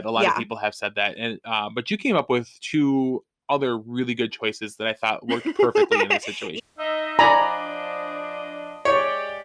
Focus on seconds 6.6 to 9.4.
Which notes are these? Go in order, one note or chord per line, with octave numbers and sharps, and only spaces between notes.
D#4 D#5 E5
F3 D4 D5 D#5 G#5 A#5 B5
G#3 G4 C#5 D5